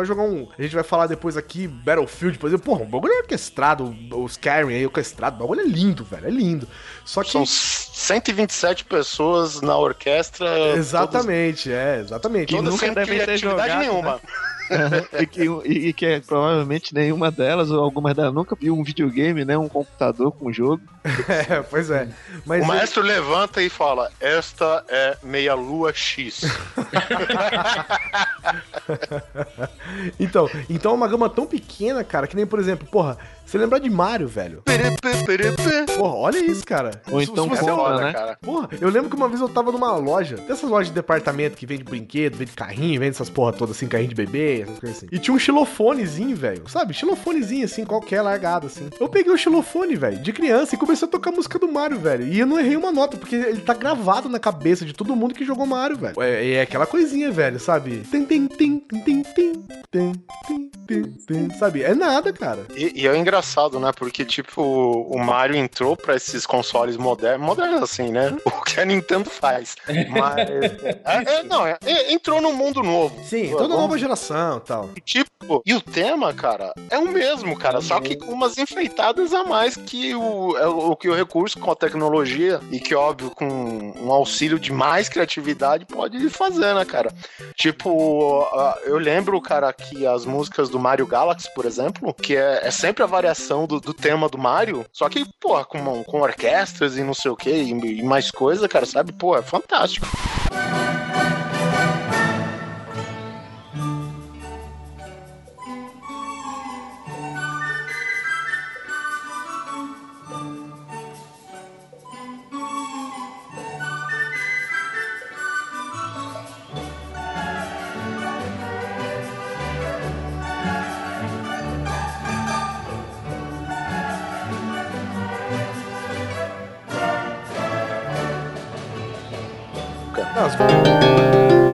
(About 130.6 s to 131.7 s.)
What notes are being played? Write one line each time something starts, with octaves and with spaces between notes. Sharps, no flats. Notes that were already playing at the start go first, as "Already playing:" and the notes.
Already playing: C3 G#3
D#3 F5
D4 G5
C3 G#5
G3
G3
F4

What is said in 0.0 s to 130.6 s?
jogar um. A gente vai falar depois aqui, Battlefield, por exemplo. Porra, o bagulho é orquestrado, o Skyrim aí, orquestrado. O bagulho é lindo, velho. É lindo. Só que. São 127 pessoas na orquestra. Exatamente, é, exatamente. Que Todas, nunca sem devem ter criatividade jogado, nenhuma. e, que, e- e que é, provavelmente nenhuma delas, ou algumas delas, nunca viu um videogame, né? Um computador com jogo. É, pois é. Mas O maestro levanta e fala: Esta é meia lua X. então, então é uma gama tão pequena, cara, que nem, por exemplo, porra, você lembra de Mario, velho? Porra, olha isso, cara. Ou então você é compra, né? Cara. Porra, eu lembro que uma vez eu tava numa loja, dessas lojas de departamento que vende brinquedo, vende carrinho, vende essas porra todas assim, carrinho de bebê, essas coisas assim. E tinha um xilofonezinho, velho, sabe? Xilofonezinho assim, qualquer, largado assim. Eu peguei o xilofone, velho, de criança e comecei a tocar a música do Mario, velho. E eu não errei uma nota, porque ele tá gravado na cabeça de todo mundo que jogou Mario, velho. É, é aquela coisinha, velho, sabe? Tem, tem, tem, tem, tem, tem, tem, tem, sabe? É nada, cara. E, e é engraçado né? Porque, tipo, o Mario entrou pra esses consoles modernos, modernos assim, né? O que a Nintendo faz. Mas. é, é, não, é- entrou num mundo novo. Sim, toda nova geração e tal. Tipo, e o tema, cara, é o mesmo, cara, só que com umas enfeitadas a mais que o, é o que o recurso com a tecnologia e que, óbvio, com um auxílio de mais criatividade pode fazer, né, cara? Tipo, eu lembro, cara, que as músicas do Mario Galaxy, por exemplo, que é, é sempre a variação do, do tema do Mario, só que, porra, com, com orquestras e não sei o que, e, mais coisa, cara, sabe? Pô, é fantástico. Não, as